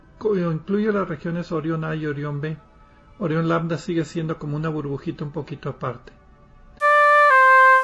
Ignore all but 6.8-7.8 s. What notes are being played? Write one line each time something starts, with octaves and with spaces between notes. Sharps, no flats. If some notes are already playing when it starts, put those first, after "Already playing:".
Already playing: D5
C5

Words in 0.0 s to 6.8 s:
incluye las regiones Orión A y Orión B. Orión Lambda sigue siendo como una burbujita un poquito aparte.